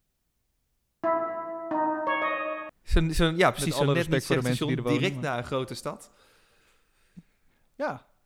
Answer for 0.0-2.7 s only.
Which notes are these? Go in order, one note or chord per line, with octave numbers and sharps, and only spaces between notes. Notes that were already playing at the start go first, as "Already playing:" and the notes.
E4
D#4
C#5
D#5